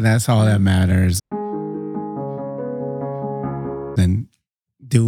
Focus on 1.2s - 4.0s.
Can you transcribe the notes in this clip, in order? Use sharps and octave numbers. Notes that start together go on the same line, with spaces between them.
G#3
D#3
D#3
G#3
C#3
C#3
B3
C#3
C#3
G#3
C#2
C#2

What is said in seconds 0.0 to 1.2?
That's all that matters,